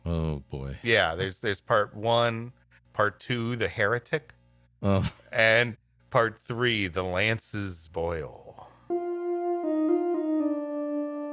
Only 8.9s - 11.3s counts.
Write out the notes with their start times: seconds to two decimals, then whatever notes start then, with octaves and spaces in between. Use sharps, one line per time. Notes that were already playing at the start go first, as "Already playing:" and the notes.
Already playing: F4
9.63 D#4
9.89 F4
10.14 D#4
10.40 D4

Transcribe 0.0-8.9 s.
oh boy. Yeah, there's there's part one, part two, the heretic, Oh and part three, the lances boil.